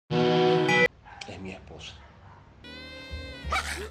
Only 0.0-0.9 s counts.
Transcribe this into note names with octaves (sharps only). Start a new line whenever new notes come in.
B2 E3 D#4
B4
F#3 G#5 B6 D7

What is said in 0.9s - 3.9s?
Es mi esposa.